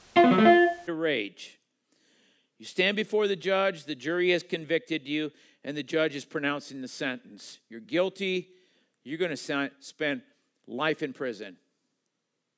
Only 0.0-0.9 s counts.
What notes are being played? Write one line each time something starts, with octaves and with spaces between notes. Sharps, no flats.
F4
B3
F#3
A3
F4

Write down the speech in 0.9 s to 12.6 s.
of rage. You stand before the judge, the jury has convicted you, and the judge is pronouncing the sentence. You're guilty, you're going to spend life in prison.